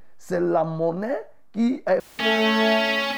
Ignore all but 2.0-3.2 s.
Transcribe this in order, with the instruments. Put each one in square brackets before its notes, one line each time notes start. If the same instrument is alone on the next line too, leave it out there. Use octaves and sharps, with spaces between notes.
[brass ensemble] A3 [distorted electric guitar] C#4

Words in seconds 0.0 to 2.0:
c'est la monnaie qui est